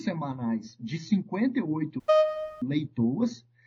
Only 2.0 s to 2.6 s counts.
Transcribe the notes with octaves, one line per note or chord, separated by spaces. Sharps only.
D#5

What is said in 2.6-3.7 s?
leitoas,